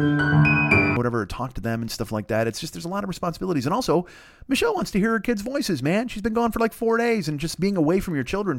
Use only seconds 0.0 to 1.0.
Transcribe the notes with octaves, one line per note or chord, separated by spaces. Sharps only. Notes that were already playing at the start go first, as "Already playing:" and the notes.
Already playing: D3 G6
F#6
D2
D#7
G2 D7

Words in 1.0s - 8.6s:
whatever, or talk to them and stuff like that. It's just there's a lot of responsibilities, and also Michelle wants to hear her kids' voices. Man, she's been gone for like four days, and just being away from your children